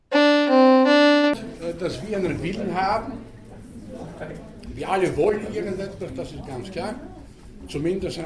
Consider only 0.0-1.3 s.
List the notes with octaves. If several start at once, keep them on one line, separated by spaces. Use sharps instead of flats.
D4
C4
D4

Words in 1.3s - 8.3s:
äh, dass wir einen Willen haben. Wir alle wollen irgendetwas, das ist ganz klar. Zumindest ein